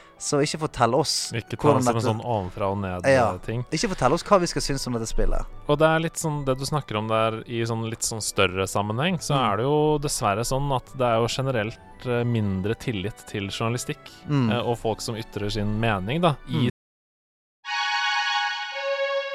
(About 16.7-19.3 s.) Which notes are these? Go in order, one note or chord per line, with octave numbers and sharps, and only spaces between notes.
G#5 A#5 C#6 F#6
C#5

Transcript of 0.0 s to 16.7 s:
så ikke fortell oss Ikke ta det som dette... en sånn ovenfra og ned-ting. Ikke fortell oss hva vi skal synes om dette spillet. Og det er litt sånn det du snakker om der i sånn litt sånn større sammenheng, så Mm. er det jo dessverre sånn at det er jo generelt eh, mindre tillit til journalistikk Mm. eh, og folk som ytrer sin mening da, i Mm.